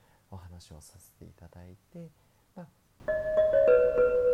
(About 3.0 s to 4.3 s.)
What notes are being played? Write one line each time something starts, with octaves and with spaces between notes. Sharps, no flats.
D#5
D#5
C#5
B4
B4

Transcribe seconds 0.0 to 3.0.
お話をさせていただいて、まあ、